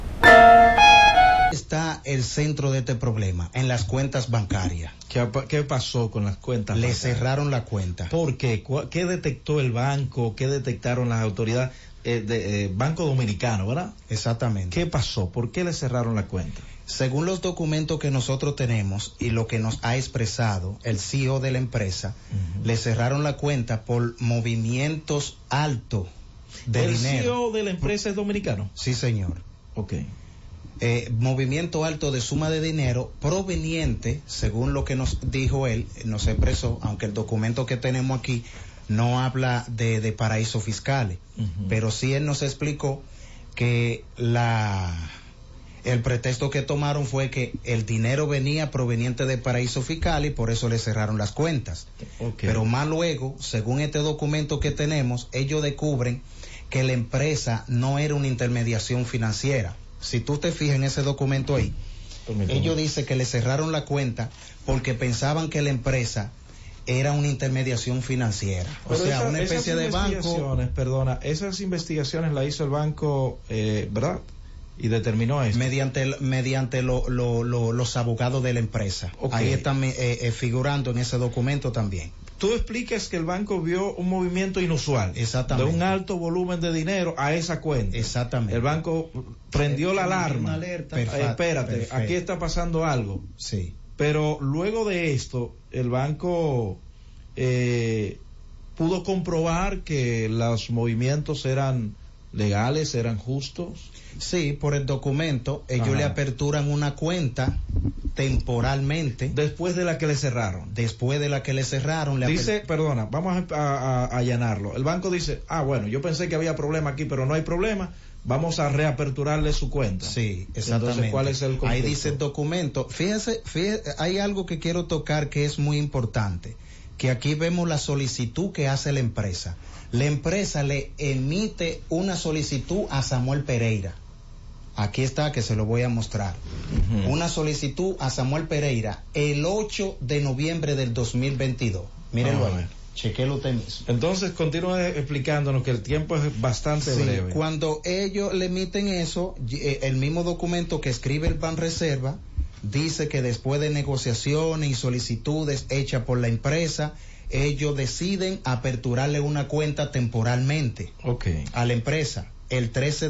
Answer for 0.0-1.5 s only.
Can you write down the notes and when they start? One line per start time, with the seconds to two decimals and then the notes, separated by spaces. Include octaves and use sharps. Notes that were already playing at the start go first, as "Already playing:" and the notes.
0.24 A#3 E5 F5 A6
0.78 G#5
1.16 F#5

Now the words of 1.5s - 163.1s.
está el centro de este problema? En las cuentas bancarias. ¿Qué, qué pasó con las cuentas? Le bancarias? cerraron la cuenta. ¿Por qué? ¿Cuál- ¿Qué detectó el banco? ¿Qué detectaron las autoridades? Eh, de, eh, banco Dominicano, ¿verdad? Exactamente. ¿Qué pasó? ¿Por qué le cerraron la cuenta? Según los documentos que nosotros tenemos y lo que nos ha expresado el CEO de la empresa, le cerraron la cuenta por movimientos altos de ¿El dinero. CEO de la empresa es dominicano? Sí, señor. Ok. Eh, movimiento alto de suma de dinero proveniente, según lo que nos dijo él, nos expresó, aunque el documento que tenemos aquí no habla de, de paraísos fiscales, pero sí él nos explicó que la el pretexto que tomaron fue que el dinero venía proveniente de paraísos fiscales y por eso le cerraron las cuentas. Pero más luego, según este documento que tenemos, ellos descubren que la empresa no era una intermediación financiera. Si tú te fijas en ese documento ahí, ellos dicen que le cerraron la cuenta porque pensaban que la empresa era una intermediación financiera. O sea, esa- una especie esas de banco. Perdona, esas investigaciones las hizo el banco, eh, ¿verdad? Y determinó esto. mediante mediante lo- lo- lo- los abogados de la empresa. Ahí están eh, eh, figurando en ese documento también. Tú explicas que el banco vio un movimiento inusual. Exactamente. De un alto volumen de dinero a esa cuenta. Exactamente. El banco prendió la Una alarma. alerta. Eh, espérate, perfecto. aquí está pasando algo. Sí. Pero luego de esto, el banco eh, pudo comprobar que los movimientos eran legales, eran justos. Sí, por el documento, ellos Ajá. le aperturan una cuenta temporalmente. Después de la que le cerraron. Después de la que le cerraron, le Dice, perdona, vamos a, a- a allanarlo. El banco dice, ah, bueno, yo pensé que había problema aquí, pero no hay problema. Vamos a reaperturarle su cuenta. Sí, exactamente. Entonces, ¿cuál es el Ahí dice el documento. Fíjese, fíjese, hay algo que quiero tocar que es muy importante. Que aquí vemos la solicitud que hace la empresa. La empresa le emite una solicitud a Samuel Pereira. Aquí está, que se lo voy a mostrar. Una solicitud a Samuel Pereira el 8 de noviembre del 2022. Mírenlo Vamos a ahí. Chequelo usted mismo. Entonces, continúe explicándonos que el tiempo es bastante Sí, breve. Cuando ellos le emiten eso, eh, el mismo documento que escribe el Ban Reserva dice que después de negociaciones y solicitudes hechas por la empresa, ellos deciden aperturarle una cuenta temporalmente a la empresa el 13